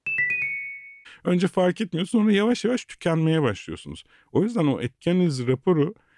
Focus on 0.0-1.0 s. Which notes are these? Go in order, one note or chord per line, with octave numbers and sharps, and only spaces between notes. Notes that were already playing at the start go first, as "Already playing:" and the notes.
E7
B6
D#7
C#7